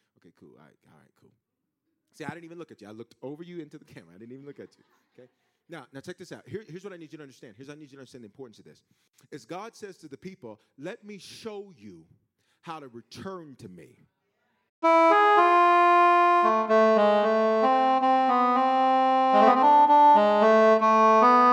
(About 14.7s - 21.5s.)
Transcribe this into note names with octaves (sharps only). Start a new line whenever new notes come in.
E4
G#4
F4
A3
A3
G#3
A3
C4
C4
B3
C4
G#3
A3
B3
C4
D4
D4
G#3
A3
A3
B3